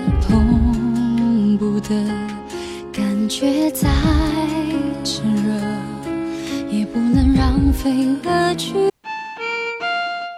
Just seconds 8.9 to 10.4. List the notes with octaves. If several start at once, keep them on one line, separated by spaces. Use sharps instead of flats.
A5
A#4 D7
F5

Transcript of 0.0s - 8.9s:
碰不得，感觉再炽热。也不能让飞蛾去